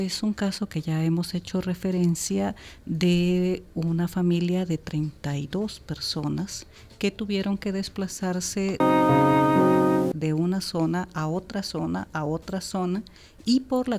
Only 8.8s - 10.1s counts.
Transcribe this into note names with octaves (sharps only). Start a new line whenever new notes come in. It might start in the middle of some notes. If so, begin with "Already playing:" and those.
Already playing: C#3 F#3 C4 D#4
C#3
F#3 C4